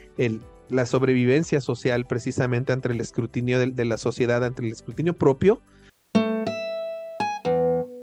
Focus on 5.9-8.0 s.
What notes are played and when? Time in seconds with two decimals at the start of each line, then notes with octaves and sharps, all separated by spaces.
6.15 A3
6.47 E5
7.20 G#5
7.45 E2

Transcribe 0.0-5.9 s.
el, la sobrevivencia social precisamente ante el escrutinio de, la sociedad, ante el escrutinio propio,